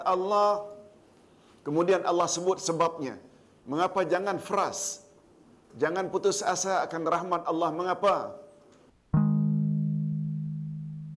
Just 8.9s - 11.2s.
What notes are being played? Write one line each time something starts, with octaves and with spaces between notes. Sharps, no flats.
D#3 G#3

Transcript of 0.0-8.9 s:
Allah. Kemudian Allah sebut sebabnya. Mengapa jangan fras? Jangan putus asa akan rahmat Allah. Mengapa?